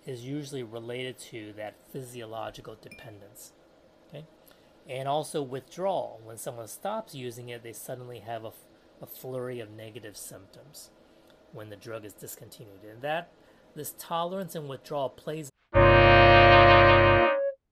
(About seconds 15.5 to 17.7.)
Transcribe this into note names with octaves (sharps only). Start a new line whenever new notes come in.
G1 C3 A#3 C4 D4 D#4 F4 C#5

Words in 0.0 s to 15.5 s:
is usually related to that physiological dependence. Okay? And also withdrawal. When someone stops using it, they suddenly have a, a flurry of negative symptoms when the drug is discontinued. And that this tolerance and withdrawal plays